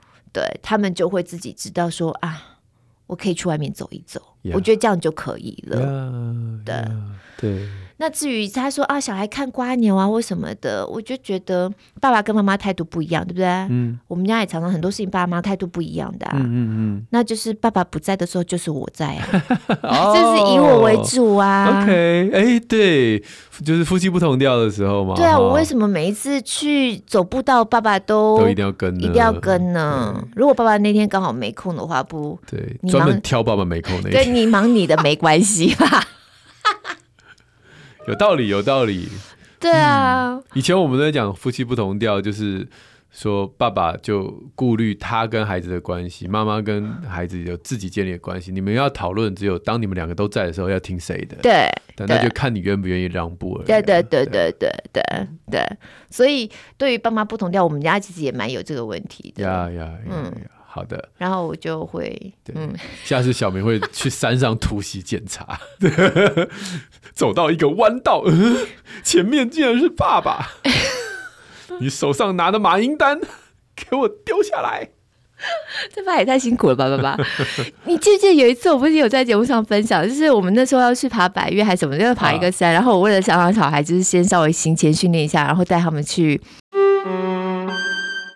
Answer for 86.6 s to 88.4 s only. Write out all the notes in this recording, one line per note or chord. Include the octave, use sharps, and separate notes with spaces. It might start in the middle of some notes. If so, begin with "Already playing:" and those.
G4
F#3
G6